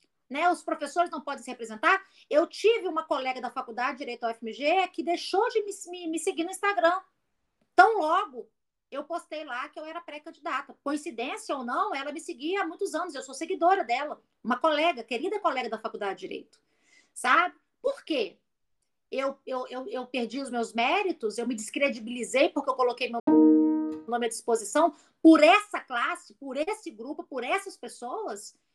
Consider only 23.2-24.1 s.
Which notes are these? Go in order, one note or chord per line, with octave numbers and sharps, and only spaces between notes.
A#3 D#4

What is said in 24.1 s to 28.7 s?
nome à disposição por essa classe, por esse grupo, por essas pessoas,